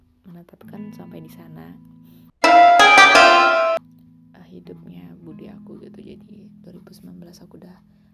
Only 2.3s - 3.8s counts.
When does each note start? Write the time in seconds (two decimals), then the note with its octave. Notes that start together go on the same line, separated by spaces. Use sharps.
2.43 E4 F5
2.79 G#4 G5
2.98 G4
3.15 F4 E5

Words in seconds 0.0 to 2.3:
menetapkan sampai di sana